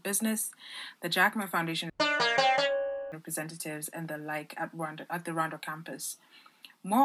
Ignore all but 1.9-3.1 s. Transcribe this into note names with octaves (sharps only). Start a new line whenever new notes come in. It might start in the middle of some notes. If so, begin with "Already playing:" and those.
D4
A#3
C4
C#4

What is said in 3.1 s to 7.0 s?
representatives, and the like at, Rwanda, at the Rwanda campus. More